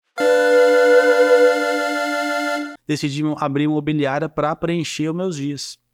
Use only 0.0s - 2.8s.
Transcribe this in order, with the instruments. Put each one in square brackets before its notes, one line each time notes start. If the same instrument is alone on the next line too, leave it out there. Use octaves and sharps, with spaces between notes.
[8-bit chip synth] D4 F5 [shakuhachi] B4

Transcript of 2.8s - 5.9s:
Decidi abrir imobiliária para preencher os meus dias,